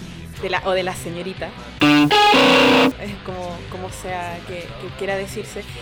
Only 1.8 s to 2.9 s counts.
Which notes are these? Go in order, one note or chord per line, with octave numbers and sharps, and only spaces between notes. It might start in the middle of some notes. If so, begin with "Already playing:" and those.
D3 D4
G#4 A4 G#5
C4 D4 A#4 B4 C#5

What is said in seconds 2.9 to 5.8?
como, como sea que, quiera decirse.